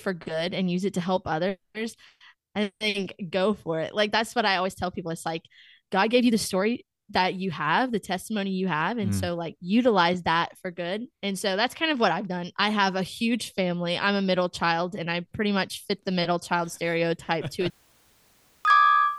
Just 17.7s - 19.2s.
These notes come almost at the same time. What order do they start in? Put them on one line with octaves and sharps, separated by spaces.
D#6 G#6 D6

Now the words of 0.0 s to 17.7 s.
for good and use it to help others I think go for it. Like that's what I always tell people it's like God gave you the story that you have, the testimony you have. And mm. so, like, utilize that for good. And so, that's kind of what I've done. I have a huge family. I'm a middle child, and I pretty much fit the middle child stereotype to a